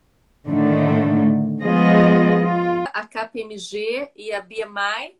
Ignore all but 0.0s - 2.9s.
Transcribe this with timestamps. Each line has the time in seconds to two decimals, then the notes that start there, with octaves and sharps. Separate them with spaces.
0.47 A2 D3 D#3 A3
1.61 F3 G#3 B3 F4 G#4 D#5
2.40 F4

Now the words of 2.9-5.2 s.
a KPMG e a BMI,